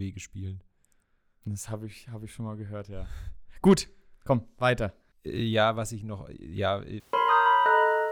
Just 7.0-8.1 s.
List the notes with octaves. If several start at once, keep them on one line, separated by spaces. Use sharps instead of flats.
A#4 C#5 B5 C6 F6
A#5 D#6 G6
B5
A4 D#5 A#5 F#6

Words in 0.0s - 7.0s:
Wege spielen. Das habe ich, hab ich schon mal gehört, ja. Gut, komm, weiter. Ja, was ich noch, ja,